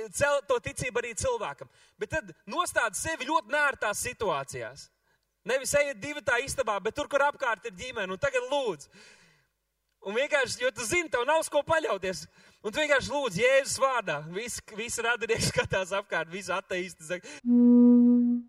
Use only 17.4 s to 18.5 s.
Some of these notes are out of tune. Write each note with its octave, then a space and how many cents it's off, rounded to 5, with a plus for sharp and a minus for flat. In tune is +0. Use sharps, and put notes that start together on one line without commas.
B3 -35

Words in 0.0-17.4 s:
cel to ticību arī cilvēkam. Bet tad nostādi sevi ļoti nērtās situācijās. Nevis ejiet divi tā istabā, bet tur, kur apkārt ir ģimene, un tagad lūdzu. Un vienkārši, jo tu zini, tev nav uz ko paļauties. Un tu vienkārši lūdz Jēzus vārdā. Visi, visi radinieki skatās apkārt, visi ateisti,